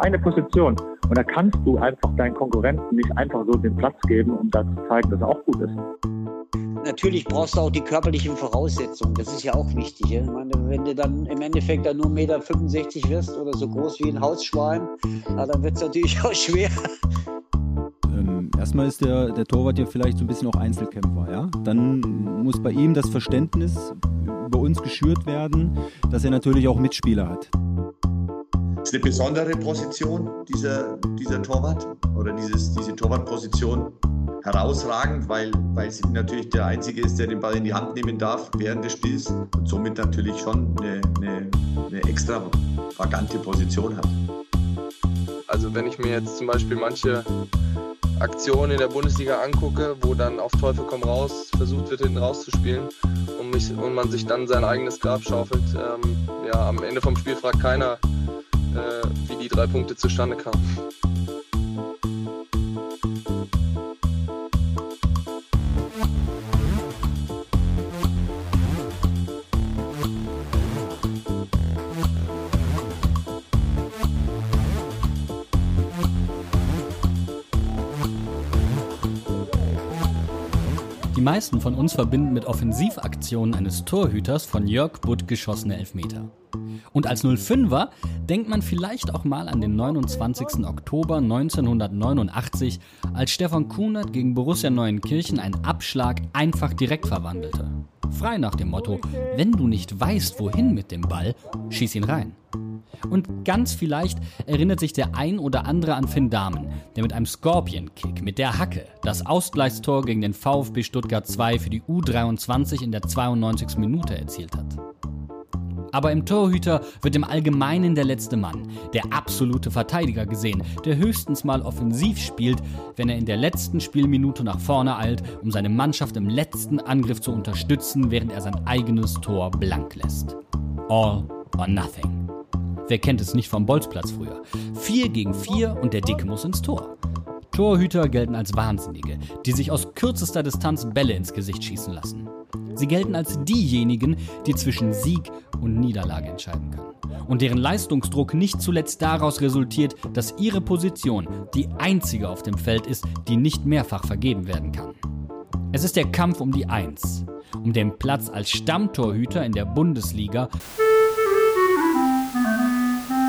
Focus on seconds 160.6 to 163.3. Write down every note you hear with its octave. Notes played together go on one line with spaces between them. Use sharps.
A4
A4
G4
A4
F#4
F#4
D4
E4
C4
B3
A3
B3
C4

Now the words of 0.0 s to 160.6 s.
eine Position und da kannst du einfach deinen Konkurrenten nicht einfach so den Platz geben, um da zu zeigen, dass er auch gut ist. Natürlich brauchst du auch die körperlichen Voraussetzungen. Das ist ja auch wichtig. Ich meine, wenn du dann im Endeffekt dann nur 1,65 Meter wirst oder so groß wie ein Hausschwein, na, dann wird es natürlich auch schwer. Ähm, erstmal ist der, der Torwart ja vielleicht so ein bisschen auch Einzelkämpfer, ja. Dann muss bei ihm das Verständnis über uns geschürt werden, dass er natürlich auch Mitspieler hat. Ist eine besondere Position, dieser, dieser Torwart oder dieses, diese Torwartposition herausragend, weil, weil sie natürlich der Einzige ist, der den Ball in die Hand nehmen darf während des Spiels und somit natürlich schon eine, eine, eine extravagante Position hat. Also wenn ich mir jetzt zum Beispiel manche Aktionen in der Bundesliga angucke, wo dann auf Teufel komm raus versucht wird, hinten rauszuspielen und, mich, und man sich dann sein eigenes Grab schaufelt, ähm, ja, am Ende vom Spiel fragt keiner, äh, wie die drei Punkte zustande kamen. Die meisten von uns verbinden mit Offensivaktionen eines Torhüters von Jörg Butt geschossene Elfmeter. Und als 05er denkt man vielleicht auch mal an den 29. Oktober 1989, als Stefan Kunert gegen Borussia Neuenkirchen einen Abschlag einfach direkt verwandelte. Frei nach dem Motto, wenn du nicht weißt, wohin mit dem Ball, schieß ihn rein. Und ganz vielleicht erinnert sich der ein oder andere an Finn Dahmen, der mit einem Scorpion-Kick mit der Hacke das Ausgleichstor gegen den VfB Stuttgart 2 für die U23 in der 92. Minute erzielt hat. Aber im Torhüter wird im Allgemeinen der letzte Mann, der absolute Verteidiger gesehen, der höchstens mal offensiv spielt, wenn er in der letzten Spielminute nach vorne eilt, um seine Mannschaft im letzten Angriff zu unterstützen, während er sein eigenes Tor blank lässt. All or nothing. Wer kennt es nicht vom Bolzplatz früher? Vier gegen vier und der Dicke muss ins Tor. Torhüter gelten als Wahnsinnige, die sich aus kürzester Distanz Bälle ins Gesicht schießen lassen. Sie gelten als diejenigen, die zwischen Sieg und Niederlage entscheiden können. Und deren Leistungsdruck nicht zuletzt daraus resultiert, dass ihre Position die einzige auf dem Feld ist, die nicht mehrfach vergeben werden kann. Es ist der Kampf um die Eins, um den Platz als Stammtorhüter in der Bundesliga